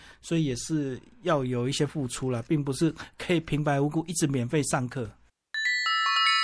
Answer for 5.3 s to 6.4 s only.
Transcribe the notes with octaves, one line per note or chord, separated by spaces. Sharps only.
A6
B6
E6
C#6
E6
A6 C#7